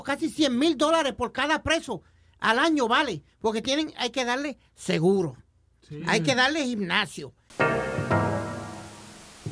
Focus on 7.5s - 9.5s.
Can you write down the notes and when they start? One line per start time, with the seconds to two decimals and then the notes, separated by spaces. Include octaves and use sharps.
7.60 C2 D#3 A#3 D#4 A4 A#4
8.11 E2 G#2 E3 A#3